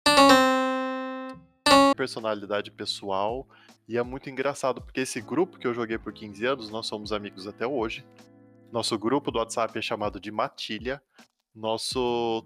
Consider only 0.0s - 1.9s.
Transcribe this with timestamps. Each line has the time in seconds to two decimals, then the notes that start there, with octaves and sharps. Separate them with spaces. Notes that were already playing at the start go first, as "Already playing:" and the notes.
0.06 D4
0.17 C#4
0.29 C4
1.66 D4
1.71 C#4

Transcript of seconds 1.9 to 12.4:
personalidade pessoal. E é muito engraçado, porque esse grupo que eu joguei por 15 anos, nós somos amigos até hoje. Nosso grupo do WhatsApp é chamado de Matilha. Nosso.